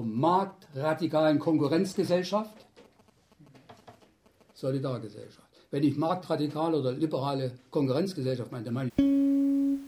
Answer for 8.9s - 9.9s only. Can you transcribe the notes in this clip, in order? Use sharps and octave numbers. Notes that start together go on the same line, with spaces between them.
C#4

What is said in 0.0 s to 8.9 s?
marktradikalen Konkurrenzgesellschaft, Solidargesellschaft. Wenn ich marktradikale oder liberale Konkurrenzgesellschaft meine, dann meine